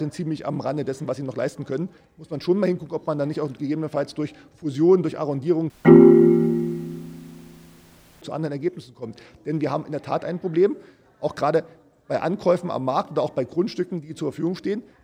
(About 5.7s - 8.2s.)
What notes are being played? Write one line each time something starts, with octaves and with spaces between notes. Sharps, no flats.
E3 A#3 C4 F4 G4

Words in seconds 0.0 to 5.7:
sind ziemlich am Rande dessen, was sie noch leisten können. Muss man schon mal hingucken, ob man dann nicht auch gegebenenfalls durch Fusion, durch Arrondierung